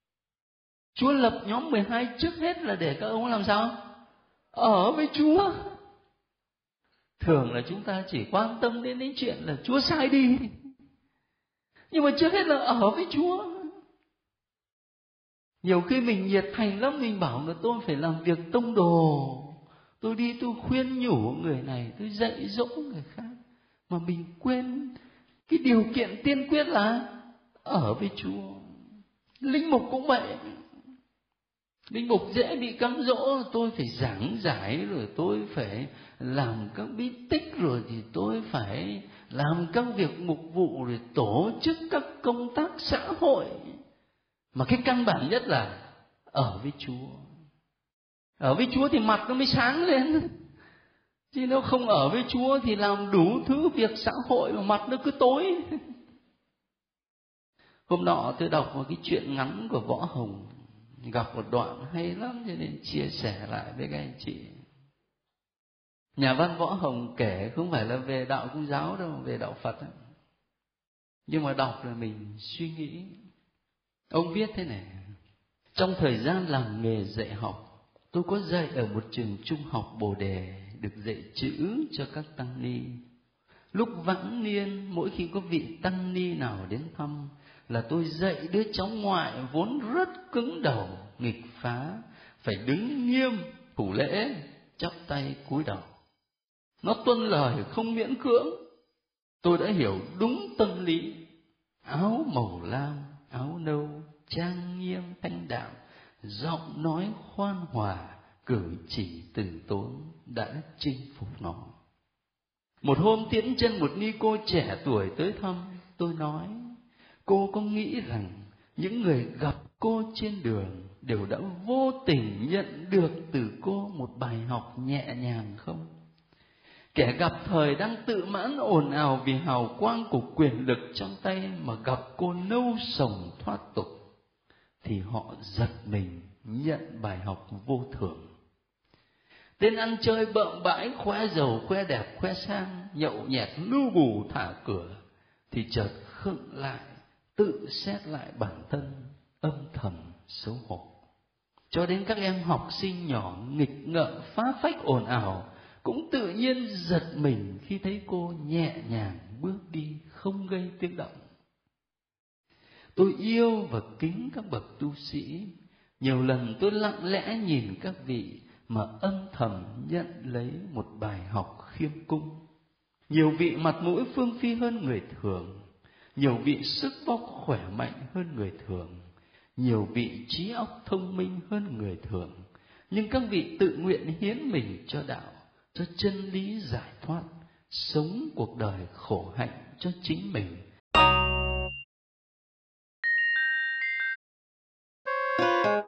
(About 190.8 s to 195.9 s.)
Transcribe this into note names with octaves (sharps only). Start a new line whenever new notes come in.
C2 F#3 D#4 D#5 D#6 F7
A#6
F7
G6
C7
G6
C5 C#5
F4 B4
G#3